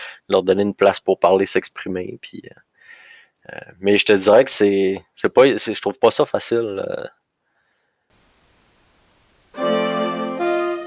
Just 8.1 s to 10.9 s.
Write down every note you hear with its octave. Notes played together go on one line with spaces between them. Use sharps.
F3 A3 C4 D5
F4 D#5